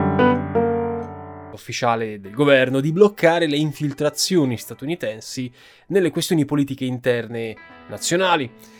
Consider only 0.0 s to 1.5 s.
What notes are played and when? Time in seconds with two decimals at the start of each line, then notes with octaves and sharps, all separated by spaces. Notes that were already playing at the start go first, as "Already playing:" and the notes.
Already playing: F#2 D3 G3
0.19 B3 B4
0.55 A#3 A#4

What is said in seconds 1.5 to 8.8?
ufficiale del governo, di bloccare le infiltrazioni statunitensi nelle questioni politiche interne nazionali.